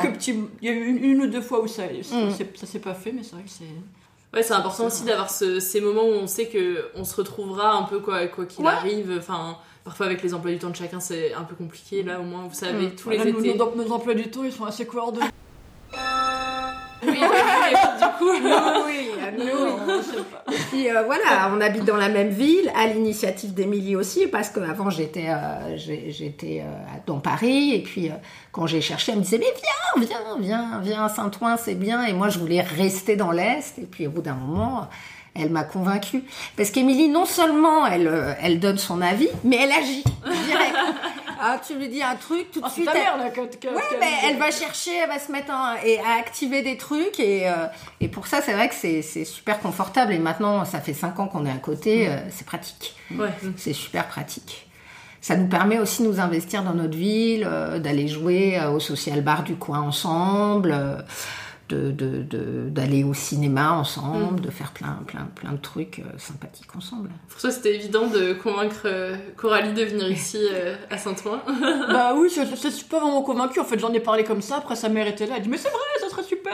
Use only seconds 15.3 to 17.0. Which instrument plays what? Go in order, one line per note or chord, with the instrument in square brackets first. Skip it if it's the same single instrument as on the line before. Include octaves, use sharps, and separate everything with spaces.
[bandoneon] C4 [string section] E6 A6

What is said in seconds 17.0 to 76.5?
Oui, du coup, oui, à nous, on sait pas. Et puis euh, voilà, on habite dans la même ville, à l'initiative d'Émilie aussi, parce qu'avant j'étais euh, j'ai- j'étais euh, dans Paris, et puis euh, quand j'ai cherché, elle me disait mais viens, viens, viens, viens à Saint-Ouen, c'est bien, et moi je voulais rester dans l'Est, et puis au bout d'un moment, elle m'a convaincue. Parce qu'Émilie, non seulement elle, euh, elle donne son avis, mais elle agit direct. Ah, tu lui dis un truc, tout de c'est suite. ta elle- mère, là, que- que- Ouais, que- mais elle va chercher, elle va se mettre en- et à activer des trucs et, euh, et pour ça c'est vrai que c'est super confortable et maintenant ça fait cinq ans qu'on est à côté, euh, c'est pratique, ouais. c'est super pratique. Ça nous permet aussi de nous investir dans notre ville, euh, d'aller jouer au social bar du coin ensemble, euh, de de- de- d'aller au cinéma ensemble, de faire plein plein plein de trucs euh, sympathiques ensemble. Pour toi, c'était évident de convaincre euh, Coralie de venir ici euh, à Saint-Ouen. Bah oui, je, je, suis pas vraiment convaincue. En fait, j'en ai parlé comme ça. Après, sa mère était là. Elle dit Mais c'est vrai, ça serait super.